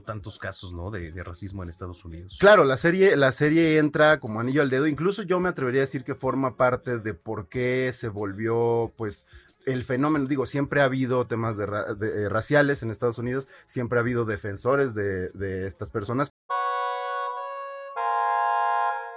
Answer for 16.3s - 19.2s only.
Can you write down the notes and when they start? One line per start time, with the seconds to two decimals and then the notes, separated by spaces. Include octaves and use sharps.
16.50 B4 C#5 F#5 C#6
17.36 C#5
17.96 A#4 C5 F5 G#5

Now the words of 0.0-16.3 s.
tantos casos, ¿no? De, de, racismo en Estados Unidos. Claro, la serie, la serie entra como anillo al dedo. Incluso yo me atrevería a decir que forma parte de por qué se volvió, pues, el fenómeno, digo, siempre ha habido temas de, eh, raciales en Estados Unidos, siempre ha habido defensores de, de, estas personas,